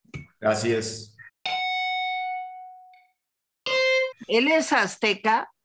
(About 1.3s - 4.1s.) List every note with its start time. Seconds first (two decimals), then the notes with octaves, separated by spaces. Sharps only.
1.46 F#5
3.67 C5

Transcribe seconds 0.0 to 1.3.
Así es.